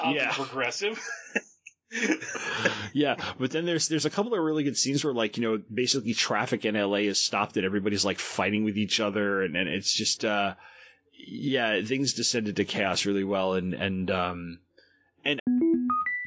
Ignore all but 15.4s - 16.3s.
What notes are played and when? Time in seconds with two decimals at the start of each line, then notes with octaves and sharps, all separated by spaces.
15.47 B3
15.61 E4
15.74 B3
15.90 D#6
16.06 B6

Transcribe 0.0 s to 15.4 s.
oddly Yeah. progressive. yeah, but then there's there's a couple of really good scenes where like you know basically traffic in LA is stopped and everybody's like fighting with each other and, and it's just uh yeah things descended to chaos really well and and um and